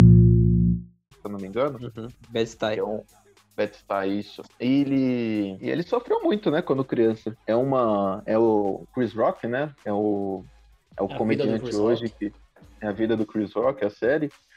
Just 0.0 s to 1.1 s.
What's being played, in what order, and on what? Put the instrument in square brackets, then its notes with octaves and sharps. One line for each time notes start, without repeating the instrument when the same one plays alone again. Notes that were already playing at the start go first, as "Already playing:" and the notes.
Already playing: [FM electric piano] C2 A#2 F3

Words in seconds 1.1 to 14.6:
Se eu não me engano. Uhum. Backstyle. É um, Batista isso. Ele, e ele sofreu muito, né, quando criança. É uma, é o Chris Rock, né? É o, é o é comediante hoje Rock. que é a vida do Chris Rock, a série.